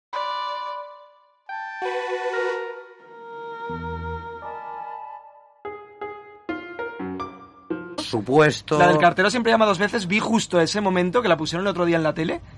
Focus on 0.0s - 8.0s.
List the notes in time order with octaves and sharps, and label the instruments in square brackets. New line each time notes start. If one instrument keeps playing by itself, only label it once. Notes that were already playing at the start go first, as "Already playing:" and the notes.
[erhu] D5 [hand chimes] B5 C6 F#6
[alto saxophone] G5 [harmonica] A5
[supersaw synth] F#4 B4
[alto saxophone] A#4
[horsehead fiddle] A#4
[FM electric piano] E2
[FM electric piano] D5 D#5 [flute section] G#5 A5 B5
[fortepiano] G#4
G#4
F4
A#4
F#2
D6
F3